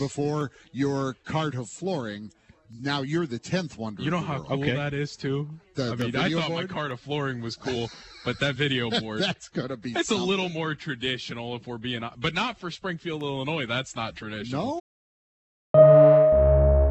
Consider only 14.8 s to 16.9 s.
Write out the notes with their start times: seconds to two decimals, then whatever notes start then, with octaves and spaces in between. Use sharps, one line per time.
15.74 D3 D#5
16.32 C#2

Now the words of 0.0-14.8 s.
before your cart of flooring, now you're the tenth wonder. You know how world. cool that is too. The- I the mean, I thought board? my cart of flooring was cool, but that video board That's gonna be. It's a little more traditional if we're being, but not for Springfield, Illinois. That's not traditional.